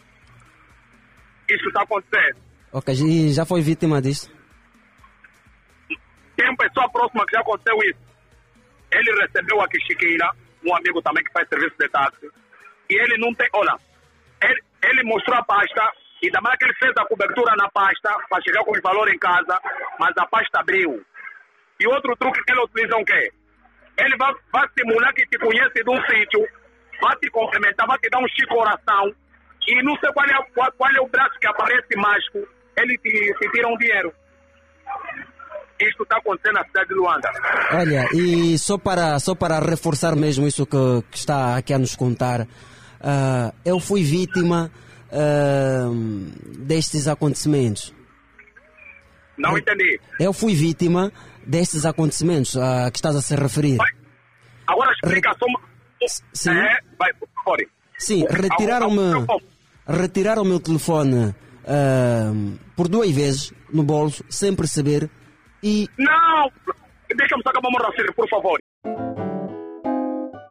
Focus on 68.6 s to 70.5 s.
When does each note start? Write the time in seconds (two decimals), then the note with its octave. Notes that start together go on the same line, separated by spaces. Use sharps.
68.84 A3 F4 A4 C#5 E5 F5
68.96 E2 A2 C4 F5
69.16 D3 F#3 G3 E4 G5
69.48 B3 E4 G#4
69.84 C4 D#4 F4 E5 G#5
70.33 D5 F#5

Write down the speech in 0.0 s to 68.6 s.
Isso está acontecendo. Ok, e já foi vítima disso? Tem uma pessoa próxima que já aconteceu isso. Ele recebeu aqui Chiqueira, um amigo também que faz serviço de táxi. E ele não tem. Olha, ele, ele mostrou a pasta E também que ele fez a cobertura na pasta para chegar com os valores em casa, mas a pasta abriu. E outro truque que ele utiliza é o quê? Ele vai, vai simular que te conhece de um sítio, vai te cumprimentar, vai te dar um chico coração, e não sei qual é, qual, qual é o braço que aparece mágico, ele te, te tira um dinheiro. Isto está acontecendo na cidade de Luanda. Olha, e só para, só para reforçar mesmo isso que, que está aqui a nos contar, ah, eu fui vítima ah, destes acontecimentos. Não entendi. Eu fui vítima destes acontecimentos a que estás a se referir. Vai. Agora a explicação. Sim. É, vai, por favor. Sim, retiraram-me retiraram o meu telefone ah, por duas vezes no bolso, sem perceber, e Não! Deixa-me sacar a mão raciocínio, por favor.